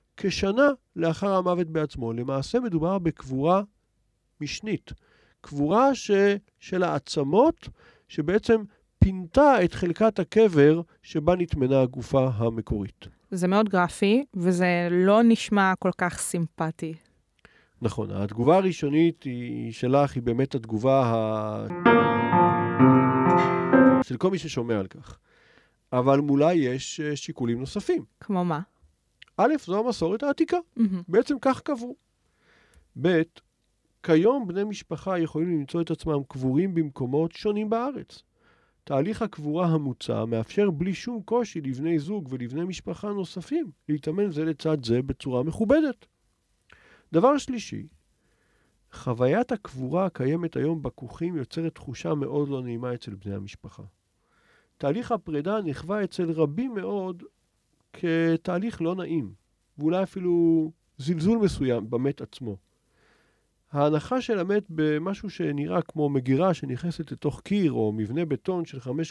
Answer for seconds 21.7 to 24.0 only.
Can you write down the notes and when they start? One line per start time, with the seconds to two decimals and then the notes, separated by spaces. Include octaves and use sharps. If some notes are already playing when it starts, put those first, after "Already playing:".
Already playing: F3
21.86 A#3
22.32 F3
22.79 C3
23.26 F3
23.73 C4